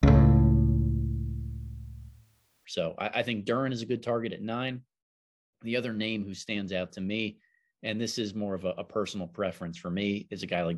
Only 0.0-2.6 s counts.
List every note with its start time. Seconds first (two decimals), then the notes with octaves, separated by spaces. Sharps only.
0.03 C#2 A2